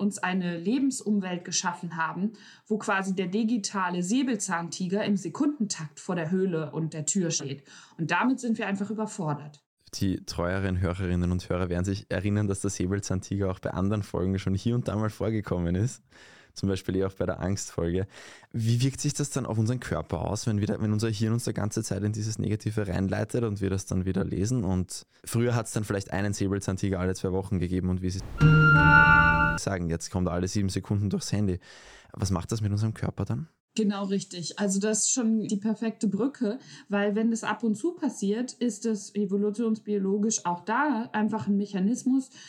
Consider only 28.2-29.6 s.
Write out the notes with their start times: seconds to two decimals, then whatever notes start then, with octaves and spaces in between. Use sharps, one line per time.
28.41 D#3 D#4 F6
28.76 B1 E2 D4